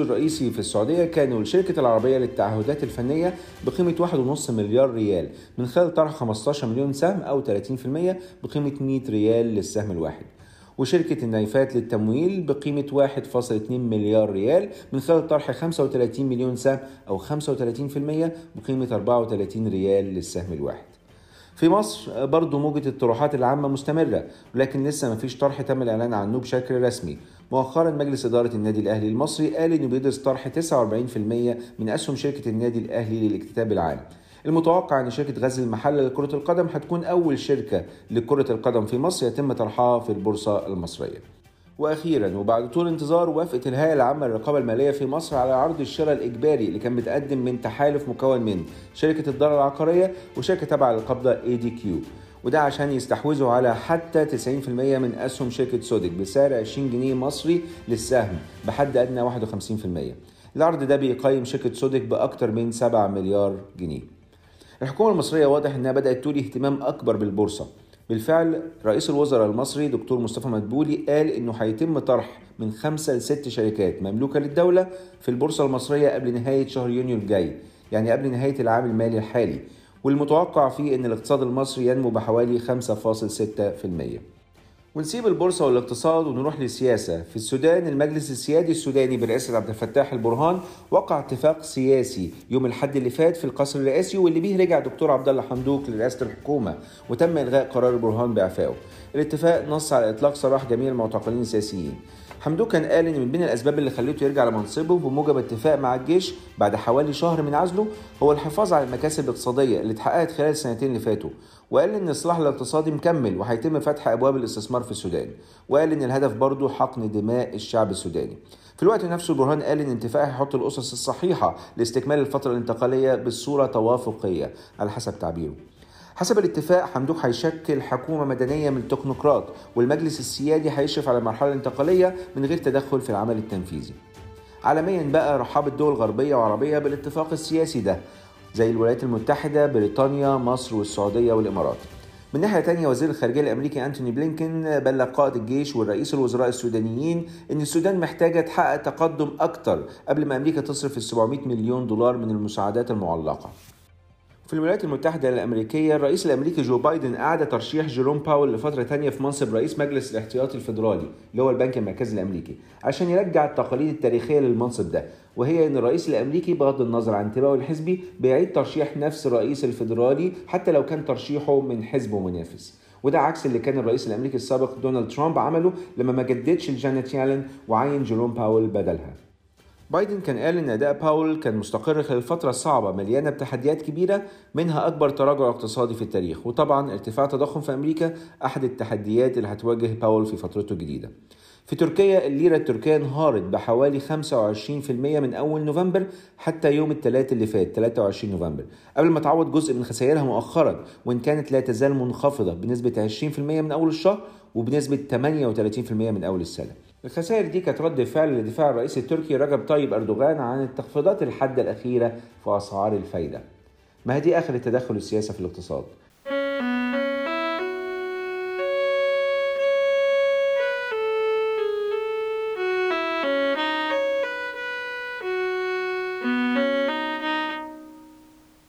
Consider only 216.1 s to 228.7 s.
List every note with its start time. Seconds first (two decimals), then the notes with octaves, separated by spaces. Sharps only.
216.27 C#4
216.60 B3
216.93 C#4
217.26 E4
217.59 F#4
218.59 C#5
219.59 C#5
220.58 B4
220.91 A4
221.58 G#4
221.91 A4
222.57 F#4
222.90 E4
223.24 C#4
223.57 D#4
223.90 C#5
224.24 B4
224.56 B4
225.23 F#4
226.23 B3
226.56 C#4
226.89 D#4
227.22 D#4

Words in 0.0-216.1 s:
الرئيسي في السعودية كانوا للشركة العربية للتعهدات الفنية بقيمة 1.5 مليار ريال من خلال طرح 15 مليون سهم أو 30% بقيمة 100 ريال للسهم الواحد. وشركة النايفات للتمويل بقيمة 1.2 مليار ريال من خلال طرح 35 مليون سهم أو 35% بقيمة 34 ريال للسهم الواحد. في مصر برضو موجة الطروحات العامة مستمرة ولكن لسه مفيش طرح تم الإعلان عنه بشكل رسمي. مؤخرا مجلس إدارة النادي الأهلي المصري قال إنه بيدرس طرح 49% من أسهم شركة النادي الأهلي للاكتتاب العام. المتوقع إن شركة غزل المحلة لكرة القدم هتكون أول شركة لكرة القدم في مصر يتم طرحها في البورصة المصرية. وأخيرا وبعد طول انتظار وافقت الهيئة العامة للرقابة المالية في مصر على عرض الشراء الإجباري اللي كان متقدم من تحالف مكون من شركة الدار العقارية وشركة تابعة للقبضه اي دي كيو وده عشان يستحوذوا على حتى 90% من أسهم شركة سودك بسعر 20 جنيه مصري للسهم بحد أدنى 51% العرض ده بيقيم شركة سودك باكثر من 7 مليار جنيه. الحكومة المصرية واضح إنها بدأت تولي اهتمام أكبر بالبورصة. بالفعل رئيس الوزراء المصري دكتور مصطفى مدبولي قال إنه هيتم طرح من خمسة لست شركات مملوكة للدولة في البورصة المصرية قبل نهاية شهر يونيو الجاي يعني قبل نهاية العام المالي الحالي. والمتوقع فيه إن الاقتصاد المصري ينمو بحوالي 5.6% ونسيب البورصة والاقتصاد ونروح للسياسة. في السودان المجلس السيادي السوداني برئاسة عبد الفتاح البرهان وقع اتفاق سياسي يوم الحد اللي فات في القصر الرئاسي واللي بيه رجع دكتور عبد الله حمدوك لرئاسة الحكومة وتم إلغاء قرار البرهان بإعفائه. الاتفاق نص على إطلاق سراح جميع المعتقلين السياسيين. حمدوك كان قال إن من بين الأسباب اللي خلته يرجع لمنصبه بموجب اتفاق مع الجيش بعد حوالي شهر من عزله هو الحفاظ على المكاسب الاقتصادية اللي اتحققت خلال السنتين اللي فاتوا وقال إن الإصلاح الاقتصادي مكمل وهيتم فتح أبواب الاستثمار في السودان وقال إن الهدف برضه حقن دماء الشعب السوداني. في الوقت نفسه برهان قال إن الاتفاق هيحط الأسس الصحيحة لاستكمال الفترة الانتقالية بصورة توافقية على حسب تعبيره. حسب الاتفاق حمدوك هيشكل حكومة مدنية من التكنوقراط والمجلس السيادي هيشرف على المرحلة الانتقالية من غير تدخل في العمل التنفيذي. عالميا بقى رحبت دول غربية وعربية بالاتفاق السياسي ده زي الولايات المتحدة بريطانيا مصر والسعودية والإمارات. من ناحية تانية وزير الخارجية الأمريكي أنتوني بلينكن بلغ قائد الجيش والرئيس الوزراء السودانيين إن السودان محتاجة تحقق تقدم أكتر قبل ما أمريكا تصرف ال 700 مليون دولار من المساعدات المعلقة. في الولايات المتحدة الأمريكية الرئيس الأمريكي جو بايدن أعاد ترشيح جيروم باول لفترة تانية في منصب رئيس مجلس الاحتياطي الفيدرالي اللي هو البنك المركزي الأمريكي عشان يرجع التقاليد التاريخية للمنصب ده. وهي أن الرئيس الأمريكي بغض النظر عن انتمائه الحزبي بيعيد ترشيح نفس الرئيس الفيدرالي حتى لو كان ترشيحه من حزبه منافس. وده عكس اللي كان الرئيس الأمريكي السابق دونالد ترامب عمله لما ما جددش لجانيت يالن وعين جيروم باول بدلها. بايدن كان قال إن أداء باول كان مستقر خلال فتره صعبه مليانة بتحديات كبيرة منها أكبر تراجع اقتصادي في التاريخ. وطبعا ارتفاع التضخم في أمريكا أحد التحديات اللي هتواجه باول في فترته الجديدة. في تركيا الليرة التركية انهارت بحوالي 25% من أول نوفمبر حتى يوم الثلاث اللي فات 23 نوفمبر. قبل ما تعوض جزء من خسائرها مؤخرا وإن كانت لا تزال منخفضة بنسبة 20% من أول الشهر وبنسبة 38% من أول السنة. الخسائر دي كانت رد فعل لدفاع الرئيس التركي رجب طيب أردوغان عن التخفيضات الحادة الأخيرة في أسعار الفايدة. ما هي آخر التدخل السياسي في الاقتصاد.